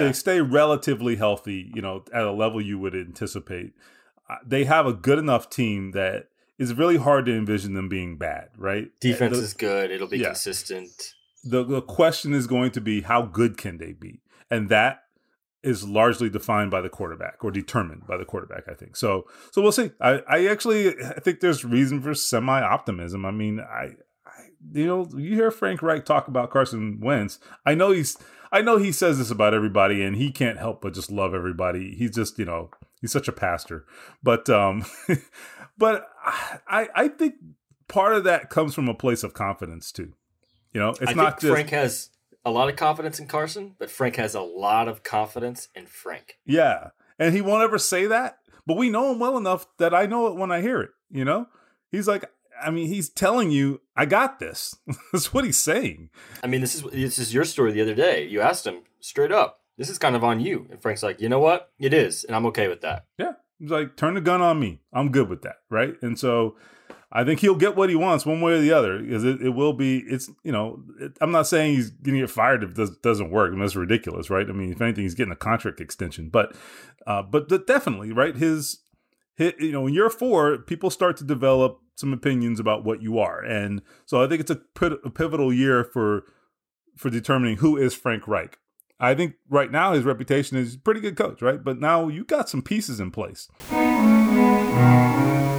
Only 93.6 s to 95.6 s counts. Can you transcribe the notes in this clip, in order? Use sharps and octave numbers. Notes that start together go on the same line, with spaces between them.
B3 D#4
A3 C#4
G#3 B3
B2 D#3
C#3